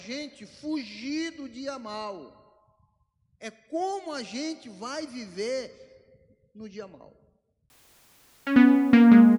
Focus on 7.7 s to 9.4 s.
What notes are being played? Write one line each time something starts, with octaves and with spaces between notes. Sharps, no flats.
C#4
B3
A#3
G#3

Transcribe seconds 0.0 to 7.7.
gente fugir do dia mal, é como a gente vai viver no dia mal.